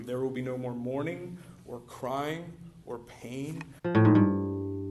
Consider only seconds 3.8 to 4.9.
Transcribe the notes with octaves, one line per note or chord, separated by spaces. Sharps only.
F3
A2
G#2
G2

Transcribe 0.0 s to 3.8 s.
There will be no more mourning or crying or pain